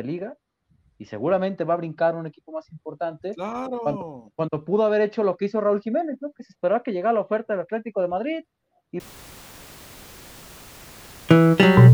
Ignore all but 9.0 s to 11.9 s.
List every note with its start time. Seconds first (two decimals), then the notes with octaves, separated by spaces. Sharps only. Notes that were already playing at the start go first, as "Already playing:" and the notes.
11.31 E3
11.60 F#3 G3
11.77 B2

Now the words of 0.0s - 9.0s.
liga y seguramente va a brincar un equipo más importante. Claro. Cuando, pudo haber hecho lo que hizo Raúl Jiménez, ¿no? Que se esperaba que llegara la oferta del Atlético de Madrid y